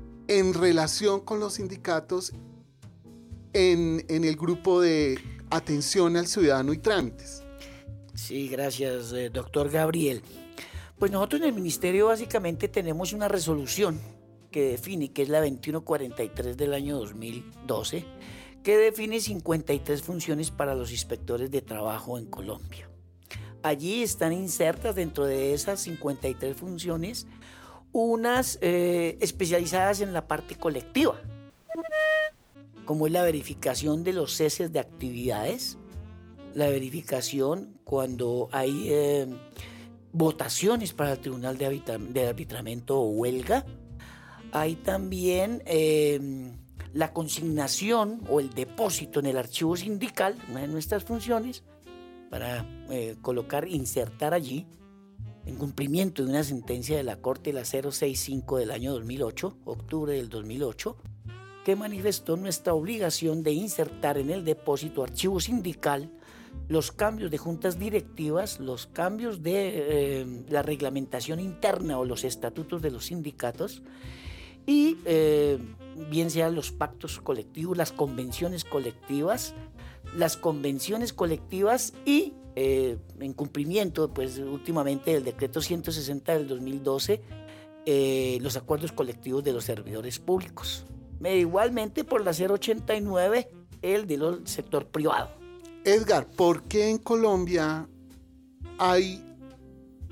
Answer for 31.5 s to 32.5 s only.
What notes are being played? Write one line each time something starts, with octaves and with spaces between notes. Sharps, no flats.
E5
E4
E5
D#5